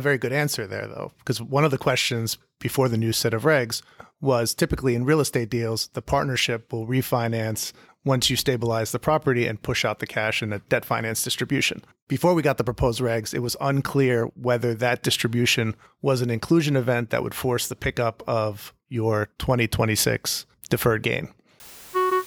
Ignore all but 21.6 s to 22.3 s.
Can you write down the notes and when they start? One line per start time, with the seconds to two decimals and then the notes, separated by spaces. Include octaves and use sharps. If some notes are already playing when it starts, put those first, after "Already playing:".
21.95 F#4
22.11 F#4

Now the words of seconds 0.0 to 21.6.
a very good answer there, though, because one of the questions before the new set of regs was typically in real estate deals, the partnership will refinance once you stabilize the property and push out the cash in a debt finance distribution. Before we got the proposed regs, it was unclear whether that distribution was an inclusion event that would force the pickup of your 2026 deferred gain.